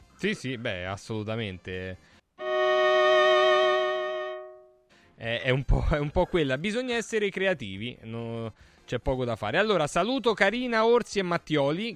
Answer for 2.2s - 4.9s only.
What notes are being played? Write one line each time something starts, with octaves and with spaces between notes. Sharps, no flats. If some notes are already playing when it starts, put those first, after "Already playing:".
F#4 D#5